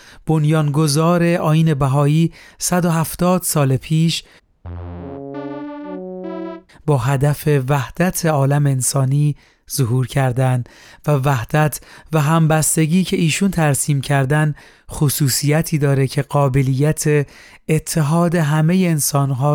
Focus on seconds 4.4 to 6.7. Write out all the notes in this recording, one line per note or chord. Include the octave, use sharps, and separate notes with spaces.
F2
C#3
D4
F#3
E4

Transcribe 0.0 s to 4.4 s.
بنیانگذار آین بهایی 170 سال پیش